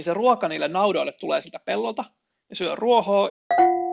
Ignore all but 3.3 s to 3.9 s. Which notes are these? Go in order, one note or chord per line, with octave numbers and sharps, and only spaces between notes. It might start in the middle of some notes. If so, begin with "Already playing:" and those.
F5
F4 F#5